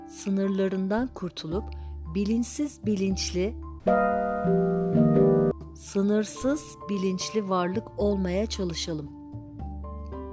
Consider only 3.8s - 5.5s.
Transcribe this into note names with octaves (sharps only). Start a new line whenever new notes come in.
G3 A#3 B4 D#5 F5
F3 G4
D#3 A#3 D#5
G#3 B3 D4 G4 B4 D5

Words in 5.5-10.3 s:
sınırsız bilinçli varlık olmaya çalışalım.